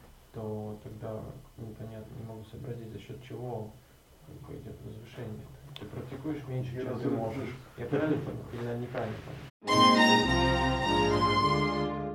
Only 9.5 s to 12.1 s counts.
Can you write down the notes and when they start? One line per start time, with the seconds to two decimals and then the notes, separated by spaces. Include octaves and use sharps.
9.68 A#2 G#3 C4 D#4 C6
9.98 A#5
10.27 C2 C3 F3 C4 A#5
10.85 A#1 G#2 F3 G#3 D4 A#5
11.14 C6
11.43 D2 D3 G#3 D4 F4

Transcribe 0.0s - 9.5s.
то тогда непонятно, не могу сообразить, за счет чего как бы, идет возвышение. Ты практикуешь меньше, чем ты можешь. Я правильно понял или неправильно